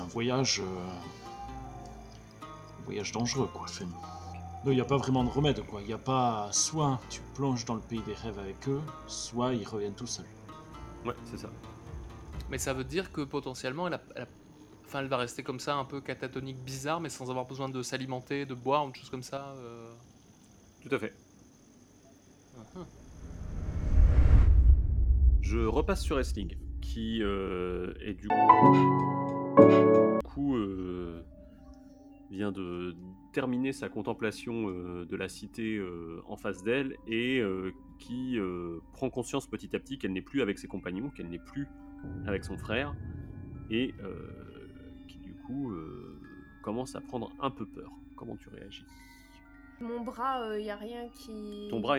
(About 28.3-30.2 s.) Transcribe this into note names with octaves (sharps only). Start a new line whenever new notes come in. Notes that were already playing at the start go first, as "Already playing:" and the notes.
Already playing: A2 A3 C#4 F#5 A5
B5
C#3 F#3 C#4
A2 F#3 A3 D4 C#5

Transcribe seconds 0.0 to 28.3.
un voyage. voyage dangereux, quoi. Non, il n'y a pas vraiment de remède, quoi. Il a pas. Soit tu plonges dans le pays des rêves avec eux, soit ils reviennent tout seuls. Ouais, c'est ça. Mais ça veut dire que potentiellement, elle, a- elle a- enfin, elle va rester comme ça, un peu catatonique, bizarre, mais sans avoir besoin de s'alimenter, de boire, une chose comme ça. euh. Tout à fait. Mhm. Je repasse sur Essling, qui euh, est du